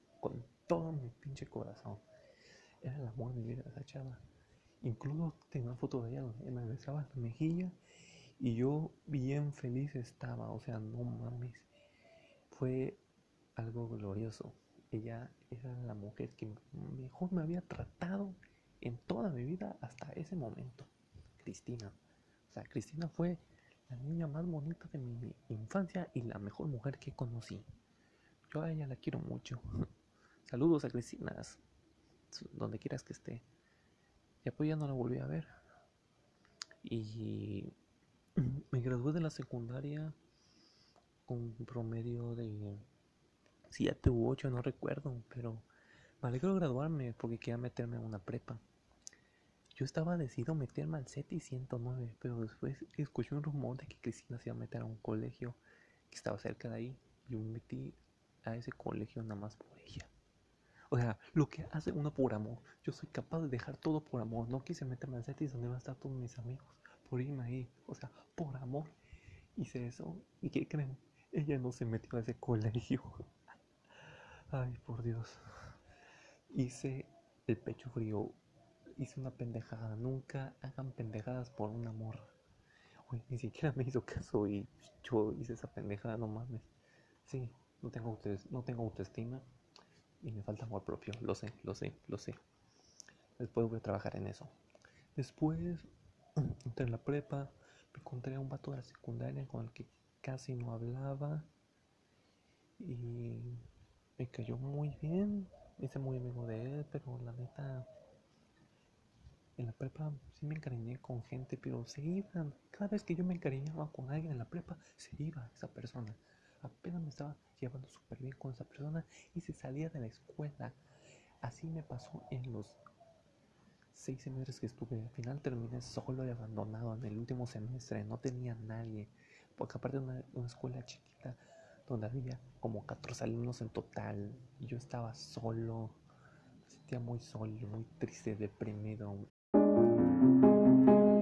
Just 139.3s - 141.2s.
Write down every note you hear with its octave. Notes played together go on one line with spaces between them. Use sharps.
G#3 D4
A#2
F2
C3
G#3
C3
G#3